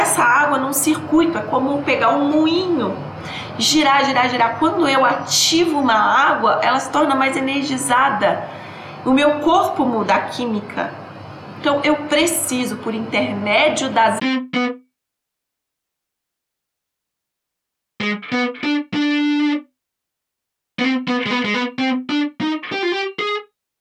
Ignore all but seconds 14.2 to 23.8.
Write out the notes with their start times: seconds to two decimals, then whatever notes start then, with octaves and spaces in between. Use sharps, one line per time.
14.22 C4
14.54 B3
18.01 G#3
18.32 B3
18.64 D4
18.94 D4
20.79 B3
20.84 C4
21.08 B3
21.26 G#3
21.30 B3
21.45 G#3
21.54 B3
21.79 C4
22.10 D4
22.41 D#4
22.72 G4
22.83 F4
22.92 G4
23.19 G#4